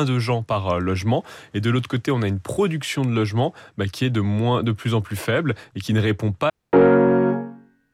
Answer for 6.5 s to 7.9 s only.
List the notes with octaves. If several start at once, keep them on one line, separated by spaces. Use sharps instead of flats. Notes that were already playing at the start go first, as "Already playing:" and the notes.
C#3 F#3 A#3 C#4 A#4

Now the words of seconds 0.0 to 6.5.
de gens par euh, logement, et de l'autre côté, on a une production de logement bah, qui est de moins, de plus en plus faible et qui ne répond pas